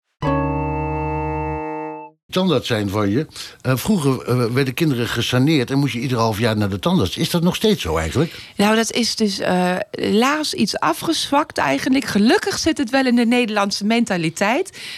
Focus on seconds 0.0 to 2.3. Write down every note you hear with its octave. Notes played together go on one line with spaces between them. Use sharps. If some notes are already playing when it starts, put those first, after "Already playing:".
D2 D3 D#3 C#4 C#5 A5 B5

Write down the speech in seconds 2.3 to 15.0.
tandarts zijn van je. Uh, vroeger uh, werden kinderen gesaneerd en moest je ieder half jaar naar de tandarts. Is dat nog steeds zo eigenlijk? Nou, dat is dus helaas iets afgezwakt eigenlijk. Gelukkig zit het wel in de Nederlandse mentaliteit.